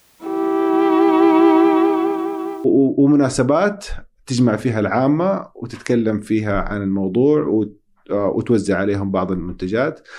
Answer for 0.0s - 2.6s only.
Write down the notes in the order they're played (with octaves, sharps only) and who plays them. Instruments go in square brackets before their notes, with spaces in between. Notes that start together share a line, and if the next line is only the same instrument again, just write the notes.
[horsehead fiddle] E4 G4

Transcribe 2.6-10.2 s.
ومناسبات. تجمع فيها العامة وتتكلم فيها عن الموضوع آه، وتوزع عليهم بعض المنتجات.